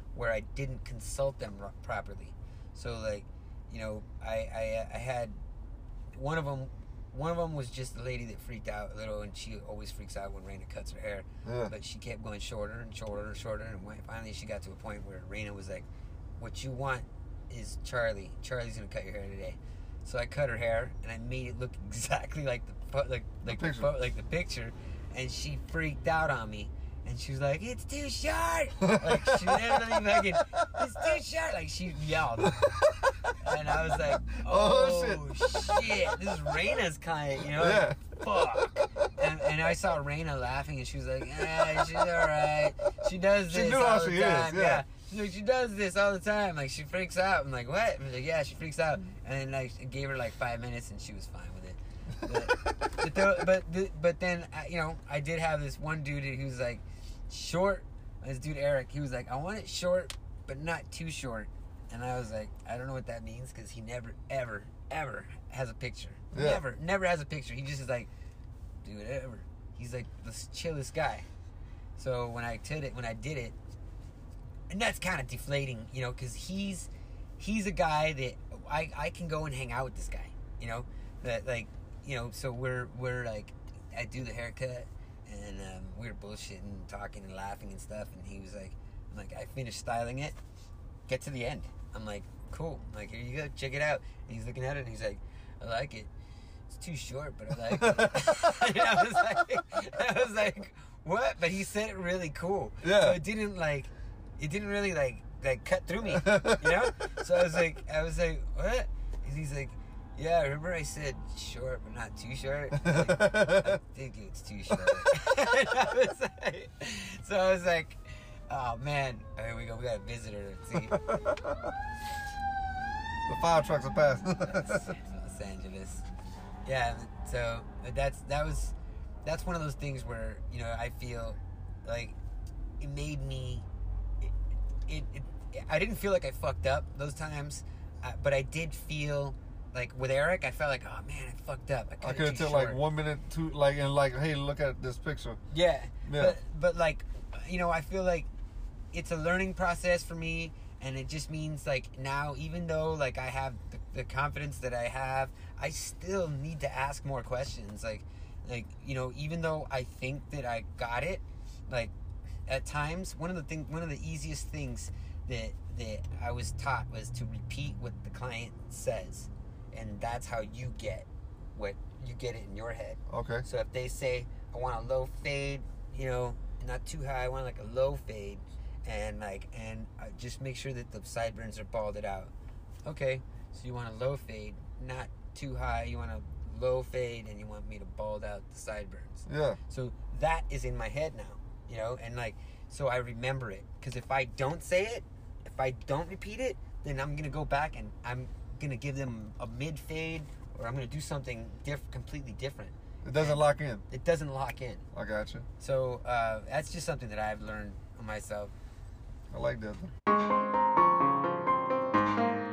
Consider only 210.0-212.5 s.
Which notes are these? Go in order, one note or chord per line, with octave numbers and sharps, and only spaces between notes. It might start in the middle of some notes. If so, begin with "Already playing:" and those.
G#3 C#6
C4 C6
C4 A#5
F3 C#6
C#3 C#6
F3
C4 C6
C4
G#2 C6
A#3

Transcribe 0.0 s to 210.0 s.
where I didn't consult them ro- properly. So like, you know, I I, I had one of them. One of them was just the lady that freaked out a little, and she always freaks out when Raina cuts her hair. Yeah. But she kept going shorter and shorter and shorter, and finally she got to a point where Raina was like, "What you want is Charlie. Charlie's gonna cut your hair today." So I cut her hair, and I made it look exactly like the like like the, pho- like the picture, and she freaked out on me. And she was like, "It's too short!" Like she literally fucking, "It's too short!" Like she yelled, and I was like, Oh, "Oh, shit. This is Raina's kind, you know? Yeah. Fuck!" And, and I saw Raina laughing, and she was like, "Yeah, she's all right. She does She this knew all how the she is, time. yeah. She's like, she does this all the time. Like she freaks out. I'm like, what? I'm like, yeah, she freaks out. And then like I gave her like five minutes, and she was fine with it. But but, the, but, the, but then uh, you know I did have this one dude who was like short. This dude Eric, he was like, I want it short, but not too short. And I was like, I don't know what that means because he never, ever, ever has a picture. Yeah. Never, never has a picture. He just is like, do whatever. He's like the chillest guy. So when I did it, when I did it, and that's kind of deflating, you know, because he's he's a guy that I I can go and hang out with this guy, you know, that like you know, so we're we're like I do the haircut and um, we were bullshitting, talking and laughing and stuff, and he was like, I'm like I finished styling it, get to the end, I'm like cool, I'm like here you go, check it out, and he's looking at it and he's like, I like it. It's too short, but I like it. I was like, I was like, what? But he said it really cool. Yeah. So it didn't like, it didn't really like like cut through me, you know. So I was like, I was like, what? And he's like, yeah. Remember I said short, but not too short. Like, I think it's too short. I like, so I was like, oh man, here we go. We got a visitor. See. The fire trucks are passing. Los Angeles. Yeah, so that's that was that's one of those things where you know I feel like it made me. It, it, it I didn't feel like I fucked up those times, uh, but I did feel like with Eric, I felt like oh man, I fucked up. I, I could too tell like one minute, two, like, and like, hey, look at this picture. Yeah. Yeah. But but like you know, I feel like it's a learning process for me and it just means like now even though like I have the, the confidence that I have, I still need to ask more questions. Like like you know, even though I think that I got it, like at times one of the thing one of the easiest things that that I was taught was to repeat what the client says. And that's how you get what you get it in your head. Okay. So if they say I want a low fade, you know, not too high, I want like a low fade, and like and uh, just make sure that the sideburns are balded out. Okay, so you want a low fade, not too high. You want a low fade, and you want me to bald out the sideburns. Yeah. So that is in my head now, you know, and like so I remember it because if I don't say it, if I don't repeat it, then I'm gonna go back and I'm gonna give them a mid fade or I'm gonna do something diff- completely different. It doesn't lock in. It doesn't lock in. I got you. So uh, that's just something that I've learned on myself. I like that.